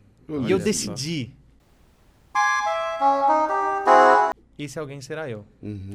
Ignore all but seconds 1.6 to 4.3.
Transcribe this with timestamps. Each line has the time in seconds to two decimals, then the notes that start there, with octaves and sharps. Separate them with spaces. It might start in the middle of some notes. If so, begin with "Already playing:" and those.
2.35 G#5 C6 D6
2.66 E5
3.01 C#4
3.28 D#4
3.49 G4
3.86 C4 E4 F#4 G#4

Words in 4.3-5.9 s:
Esse alguém será eu. Uhum.